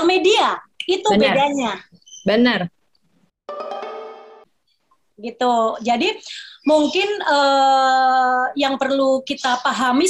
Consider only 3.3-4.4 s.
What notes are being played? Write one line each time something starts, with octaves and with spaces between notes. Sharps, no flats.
D5
D#5
G5
A4